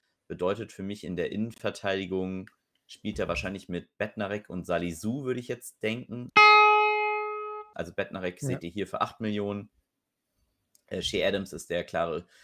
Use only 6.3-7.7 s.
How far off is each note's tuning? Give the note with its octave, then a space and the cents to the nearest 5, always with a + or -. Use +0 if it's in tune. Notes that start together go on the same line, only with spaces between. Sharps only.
G#4 +30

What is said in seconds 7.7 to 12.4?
Also Betnarek ja. seht ihr hier für 8 Millionen. Äh, Shea Adams ist der klare